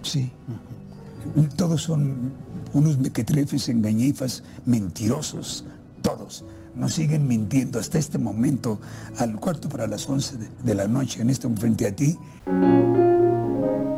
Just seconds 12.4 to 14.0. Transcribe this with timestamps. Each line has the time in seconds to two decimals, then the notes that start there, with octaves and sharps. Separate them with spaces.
12.47 F#3 C#4
12.62 A#2 C#4
12.78 A#2 C#4
12.94 A#2 F4
13.10 A#2
13.19 F4
13.27 A#2
13.43 G#3 C#4
13.55 C4
13.59 C#3 D#4
13.67 C#4
13.75 C#3 D#4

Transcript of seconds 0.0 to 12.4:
Sí. Todos son unos mequetrefes, engañifas, mentirosos. Todos. Nos siguen mintiendo hasta este momento, al cuarto para las once de, la noche, en este frente a ti,